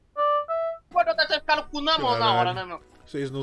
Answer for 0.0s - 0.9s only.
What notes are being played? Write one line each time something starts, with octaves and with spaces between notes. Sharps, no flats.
D5
E5